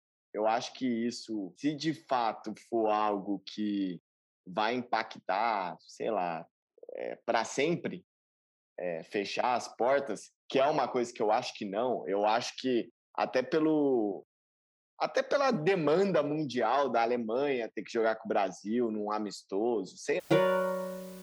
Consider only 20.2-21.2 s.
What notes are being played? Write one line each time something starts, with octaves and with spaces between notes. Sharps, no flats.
F#3 A#4 B4 D5